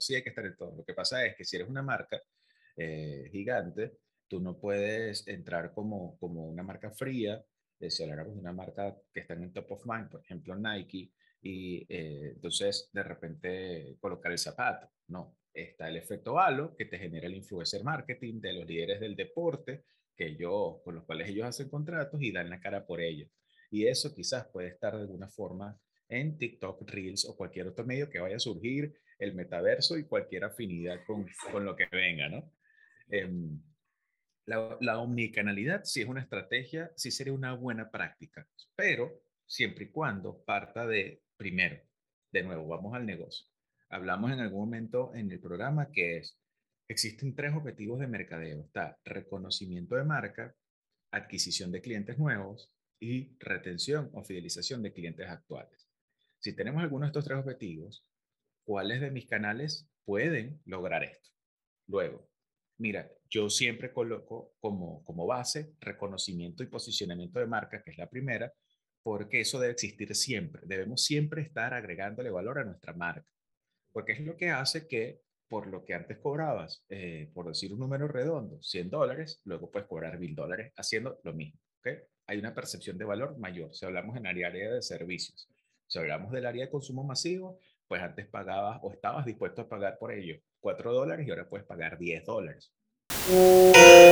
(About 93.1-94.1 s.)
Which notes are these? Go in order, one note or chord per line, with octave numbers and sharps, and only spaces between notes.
F#3
F3 A#4 B4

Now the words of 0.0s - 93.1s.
Sí hay que estar en todo. Lo que pasa es que si eres una marca eh, gigante, Tú no puedes entrar como, como una marca fría, eh, si habláramos de una marca que está en el top of mind, por ejemplo Nike, y eh, entonces de repente colocar el zapato. No, está el efecto halo que te genera el influencer marketing de los líderes del deporte que yo, con los cuales ellos hacen contratos y dan la cara por ellos. Y eso quizás puede estar de alguna forma en TikTok, Reels o cualquier otro medio que vaya a surgir, el metaverso y cualquier afinidad con, con lo que venga, ¿no? Em, la, omnicanalidad sí es una estrategia, sí sería una buena práctica, pero siempre y cuando parta de, primero, de nuevo, vamos al negocio. Hablamos en algún momento en el programa que es, existen tres objetivos de mercadeo. Está reconocimiento de marca, adquisición de clientes nuevos y retención o fidelización de clientes actuales. Si tenemos alguno de estos tres objetivos, ¿cuáles de mis canales pueden lograr esto? Luego, mira, yo siempre coloco como, como base reconocimiento y posicionamiento de marca, que es la primera, porque eso debe existir siempre. Debemos siempre estar agregándole valor a nuestra marca, porque es lo que hace que por lo que antes cobrabas, eh, por decir un número redondo, 100 dólares, luego puedes cobrar 1000 dólares haciendo lo mismo. ¿okay? Hay una percepción de valor mayor. Si hablamos en área de servicios, si hablamos del área de consumo masivo, pues antes pagabas o estabas dispuesto a pagar por ello 4 dólares y ahora puedes pagar 10 dólares.